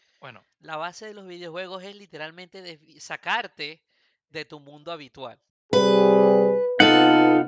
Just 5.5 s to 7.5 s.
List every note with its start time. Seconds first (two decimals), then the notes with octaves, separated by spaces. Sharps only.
5.73 C3 G3 G#4 B4
6.80 C3 B3 D#4 F4 A4 F#5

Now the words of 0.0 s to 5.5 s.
Bueno, La base de los videojuegos es literalmente sacarte de tu mundo habitual.